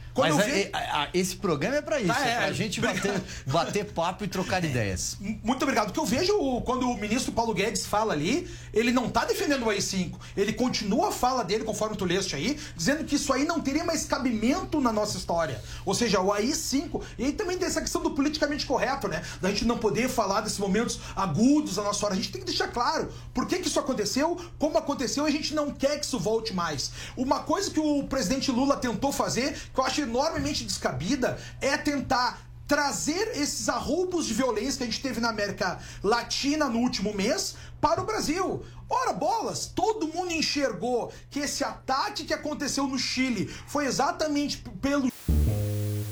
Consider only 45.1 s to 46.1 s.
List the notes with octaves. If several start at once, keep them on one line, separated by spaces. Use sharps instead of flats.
D2
G#2